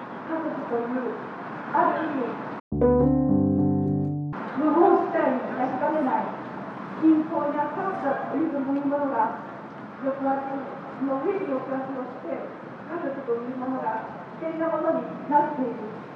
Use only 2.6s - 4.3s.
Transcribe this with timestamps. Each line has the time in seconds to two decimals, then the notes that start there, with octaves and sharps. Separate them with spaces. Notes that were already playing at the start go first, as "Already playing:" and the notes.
2.72 D2
2.81 B3
3.00 D3 C4
3.29 G2
3.58 D3
3.86 D3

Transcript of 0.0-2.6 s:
家族という、ある意味、